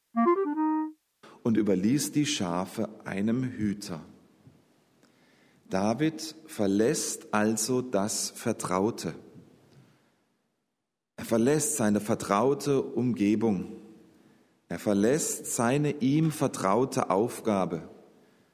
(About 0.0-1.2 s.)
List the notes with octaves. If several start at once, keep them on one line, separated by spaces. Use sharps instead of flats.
A#3
F4
G4
D4
D#4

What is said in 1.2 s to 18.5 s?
und überließ die Schafe einem Hüter. David verlässt also das Vertraute. Er verlässt seine vertraute Umgebung. Er verlässt seine ihm vertraute Aufgabe.